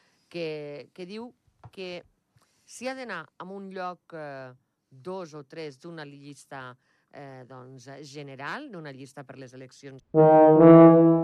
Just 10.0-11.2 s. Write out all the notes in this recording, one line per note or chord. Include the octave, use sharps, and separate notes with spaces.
D#3
E3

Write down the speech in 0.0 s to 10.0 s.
que, que diu que si ha d'anar a un lloc eh, dos o tres d'una llista eh, doncs, general, d'una llista per les eleccions